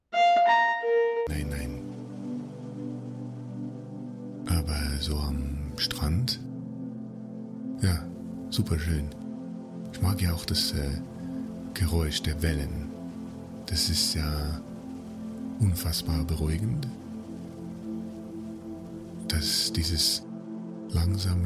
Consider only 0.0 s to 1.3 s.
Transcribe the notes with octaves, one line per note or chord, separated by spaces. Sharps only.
F5
A#5
A#4